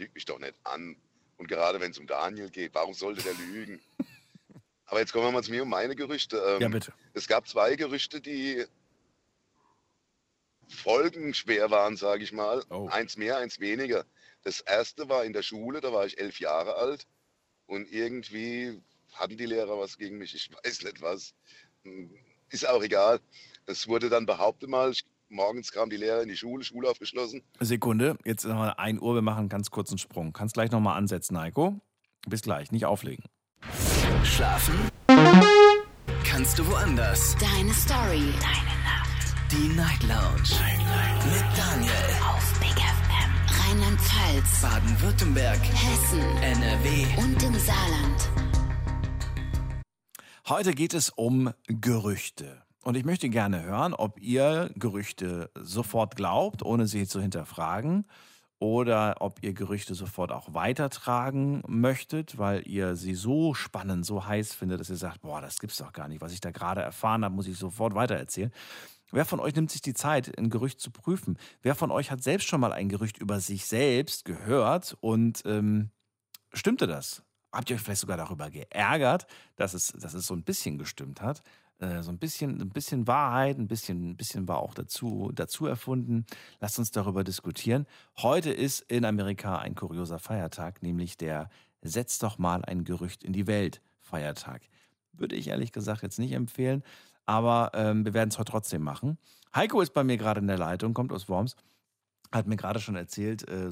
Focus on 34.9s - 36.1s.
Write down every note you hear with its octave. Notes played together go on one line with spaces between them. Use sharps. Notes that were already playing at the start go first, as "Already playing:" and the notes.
C4
D#3
F4
F#3
G#4